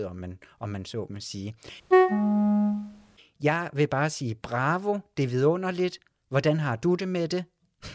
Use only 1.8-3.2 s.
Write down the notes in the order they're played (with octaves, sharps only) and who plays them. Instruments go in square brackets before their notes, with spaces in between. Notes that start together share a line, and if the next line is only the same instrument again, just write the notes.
[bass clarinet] F#4
G#3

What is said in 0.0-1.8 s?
om man, om man så må sige.